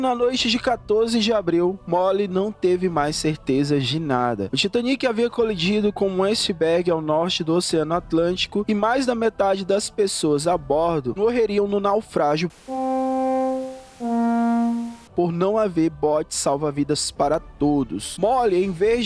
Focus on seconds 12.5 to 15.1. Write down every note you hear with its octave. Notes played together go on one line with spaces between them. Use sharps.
C4
A#3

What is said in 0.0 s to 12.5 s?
na noite de 14 de abril, Molly não teve mais certezas de nada. O Titanic havia colidido com um iceberg ao norte do Oceano Atlântico e mais da metade das pessoas a bordo morreriam no naufrágio